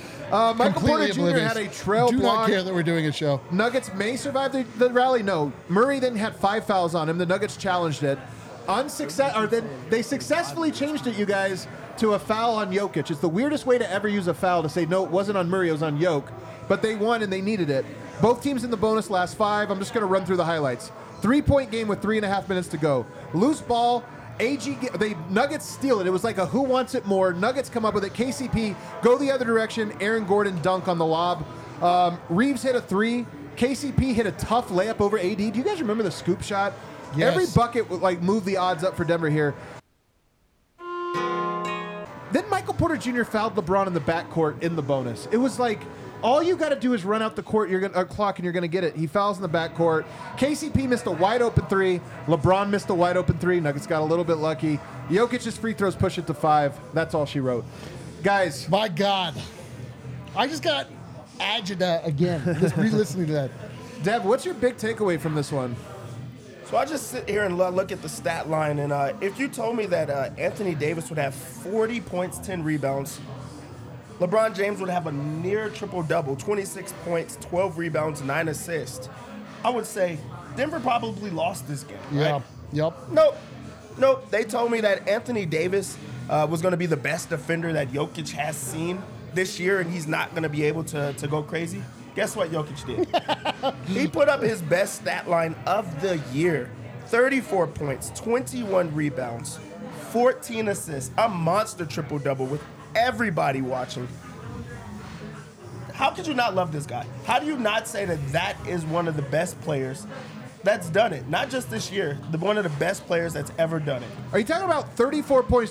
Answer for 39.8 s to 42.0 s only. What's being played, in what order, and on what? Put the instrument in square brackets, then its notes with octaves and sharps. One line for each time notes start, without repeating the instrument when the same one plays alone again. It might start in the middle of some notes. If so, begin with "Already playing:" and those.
[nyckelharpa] F4
[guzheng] F3 G#3 B3
C#5 D#5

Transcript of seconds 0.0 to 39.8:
Uh, Michael Porter Jr. oblivious. had a trail Do block. not care that we're doing a show. Nuggets may survive the, the rally. No, Murray then had five fouls on him. The Nuggets challenged it. Unsuccess, or then they successfully changed it, you guys, to a foul on Jokic. It's the weirdest way to ever use a foul to say no, it wasn't on Murray, it was on Joke. But they won and they needed it. Both teams in the bonus last five. I'm just going to run through the highlights. Three point game with three and a half minutes to go. Loose ball. AG, they Nuggets steal it. It was like a who wants it more. Nuggets come up with it. KCP go the other direction. Aaron Gordon dunk on the lob. Um, Reaves hit a three. KCP hit a tough layup over AD. Do you guys remember the scoop shot? Yes. Every bucket would like move the odds up for Denver here.